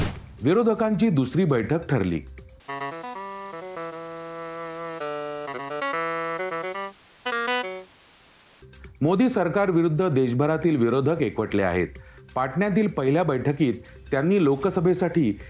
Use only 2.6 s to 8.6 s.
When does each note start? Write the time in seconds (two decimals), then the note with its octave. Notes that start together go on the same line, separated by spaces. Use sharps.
2.69 C#3
2.80 C#3
2.91 E3
3.03 B3
3.15 G3
3.53 E3
3.61 F#3
3.77 E3
3.92 E3
5.00 D3
5.47 C#3
5.54 B2
5.58 C#3
5.70 D3
5.81 C#4
5.93 E3
6.39 F#3
6.51 E3
6.63 F#3
6.74 G3
7.26 B3
7.32 A#3
7.47 B3
7.63 F#3